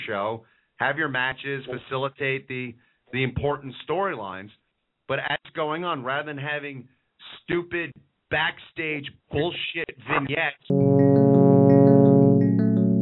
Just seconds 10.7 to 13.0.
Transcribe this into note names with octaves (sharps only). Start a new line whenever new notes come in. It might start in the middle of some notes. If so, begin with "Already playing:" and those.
Already playing: C#3 F#3
A#2
C#4
A3
F#3
A#2
C#4
A3
F#3
A#2
C#4
A3
F#3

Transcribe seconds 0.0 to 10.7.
Show, have your matches, facilitate the the important storylines. But as going on, rather than having stupid backstage bullshit vignettes